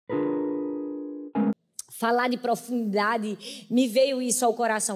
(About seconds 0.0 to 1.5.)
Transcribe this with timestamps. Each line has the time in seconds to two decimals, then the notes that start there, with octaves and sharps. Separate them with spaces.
0.10 D4 F4 G#4 A#4 B4
1.35 G#3 A3 B3 C#4 A#4 G#5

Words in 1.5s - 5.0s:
falar de profundidade, me veio isso ao coração.